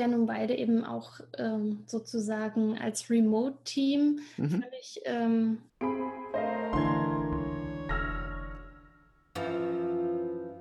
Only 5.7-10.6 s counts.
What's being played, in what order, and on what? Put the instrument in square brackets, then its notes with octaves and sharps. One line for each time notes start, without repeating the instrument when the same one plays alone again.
[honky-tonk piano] C4 G#4 B5 [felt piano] D7
[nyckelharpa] A3 A#4 [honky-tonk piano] C5 D#5 F5
[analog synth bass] A1 [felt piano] D3 E3 D4 [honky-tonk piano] C6 G#6
[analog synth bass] C#2 [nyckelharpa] C#5
[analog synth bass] F1 [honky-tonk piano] E6 F6 A#6
[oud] F#2 E3 F3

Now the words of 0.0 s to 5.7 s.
ja nun beide eben auch ähm, sozusagen als Remote-Team, mhm. völlig ähm,